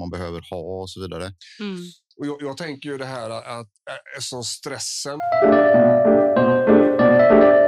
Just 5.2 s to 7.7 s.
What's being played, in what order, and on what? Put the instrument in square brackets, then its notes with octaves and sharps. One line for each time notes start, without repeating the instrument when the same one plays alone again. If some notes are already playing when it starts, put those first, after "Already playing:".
Already playing: [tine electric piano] F5
E5
[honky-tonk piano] A3 D4 G4
[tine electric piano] D5
[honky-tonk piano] B2
A3 D4 G4
[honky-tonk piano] B2 [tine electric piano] C5
[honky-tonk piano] A3 D4 G4
[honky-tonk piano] B2 [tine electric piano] D5
[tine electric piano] E5
[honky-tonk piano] A3 D4 G4
[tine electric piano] D5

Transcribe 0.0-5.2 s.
man behöver ha och så vidare. Mm. Och jag, jag tänker ju det här att äh, som stressen